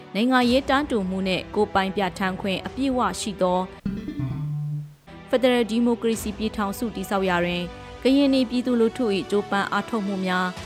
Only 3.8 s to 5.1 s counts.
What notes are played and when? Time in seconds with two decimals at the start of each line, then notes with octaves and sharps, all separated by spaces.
3.86 G3
3.97 A3
4.08 D4
4.19 C3
4.30 D3